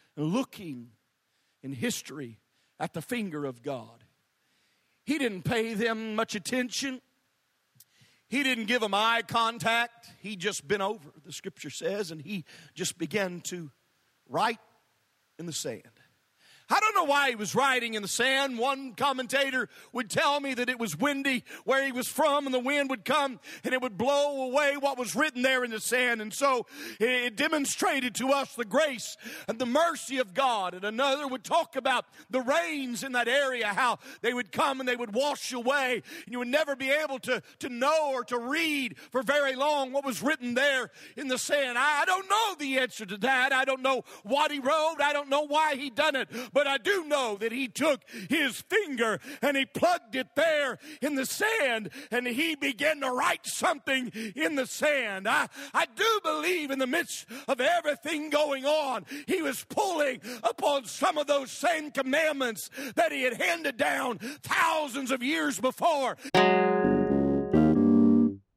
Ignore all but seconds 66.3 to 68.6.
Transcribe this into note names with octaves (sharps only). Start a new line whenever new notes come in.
F#3 G#3
G1
C#2
D#2 G4 F5
G2 A#3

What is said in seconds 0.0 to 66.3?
and looking in history at the finger of God. He didn't pay them much attention. He didn't give them eye contact. He just bent over, the scripture says, and he just began to write in the sand. I don't know why he was writing in the sand. One commentator would tell me that it was windy where he was from and the wind would come and it would blow away what was written there in the sand. And so it demonstrated to us the grace and the mercy of God. And another would talk about the rains in that area, how they would come and they would wash away and you would never be able to, to know or to read for very long what was written there in the sand. I, I don't know the answer to that. I don't know what he wrote. I don't know why he done it. But I do know that he took his finger and he plugged it there in the sand and he began to write something in the sand. I, I do believe in the midst of everything going on, he was pulling upon some of those same commandments that he had handed down thousands of years before.